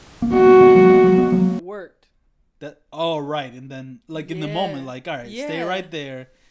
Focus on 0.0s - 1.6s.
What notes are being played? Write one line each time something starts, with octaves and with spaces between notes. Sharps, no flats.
A#3
G#3 B3 F#4
G#3 B3
G#3 B3
F#3 A#3
G#3 B3
F#3 A#3
G#3 B3
F#3 A#3